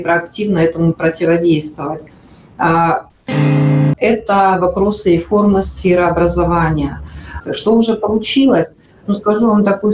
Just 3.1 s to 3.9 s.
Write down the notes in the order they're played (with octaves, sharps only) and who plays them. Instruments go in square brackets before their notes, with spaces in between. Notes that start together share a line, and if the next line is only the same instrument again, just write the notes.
[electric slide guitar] D3 G#3 C4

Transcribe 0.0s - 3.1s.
проактивно, этому противодействовать. А,